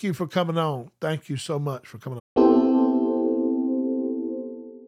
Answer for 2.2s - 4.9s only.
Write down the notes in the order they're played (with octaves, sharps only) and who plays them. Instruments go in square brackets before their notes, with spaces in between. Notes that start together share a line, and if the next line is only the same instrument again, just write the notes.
[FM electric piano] B3 C4 E4 G4 A4 C5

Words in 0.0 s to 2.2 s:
you for coming on. Thank you so much for coming